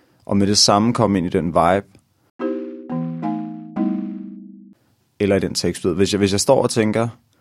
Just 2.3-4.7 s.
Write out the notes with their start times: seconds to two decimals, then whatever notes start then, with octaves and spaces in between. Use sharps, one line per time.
2.39 B3 D#4 E4 G4 C5
2.90 E3 B3
3.22 A3 D#4 F5 G#5
3.76 G3 A3 B3 D#4 E4